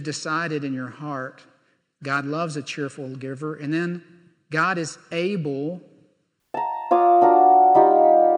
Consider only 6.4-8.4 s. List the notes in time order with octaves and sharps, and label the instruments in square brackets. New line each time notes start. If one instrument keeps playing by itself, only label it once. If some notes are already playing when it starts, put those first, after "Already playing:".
[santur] A5 A#5
F4 C#5 D6 D#6
D4 F#4 A#4
G3 D#4 F4 G4